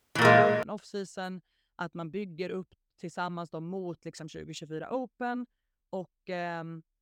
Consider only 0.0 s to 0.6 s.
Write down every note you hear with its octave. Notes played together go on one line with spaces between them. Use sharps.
A#2 E3 G#3 A#3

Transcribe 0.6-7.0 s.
en off-season. Att man bygger upp tillsammans då mot liksom 2024 Open. Och ehm,